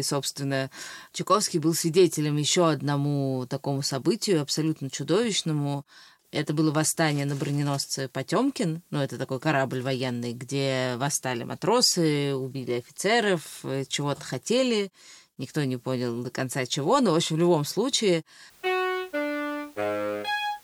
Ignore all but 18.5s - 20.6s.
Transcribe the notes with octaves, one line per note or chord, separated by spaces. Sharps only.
F#4
D4
G#2
G#5